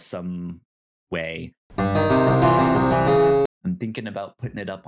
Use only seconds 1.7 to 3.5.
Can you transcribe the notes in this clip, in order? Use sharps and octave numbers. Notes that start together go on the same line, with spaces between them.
G2
D#3
C3
C2
E3 F4
C3
C2
E3
C#3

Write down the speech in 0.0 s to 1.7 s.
some way.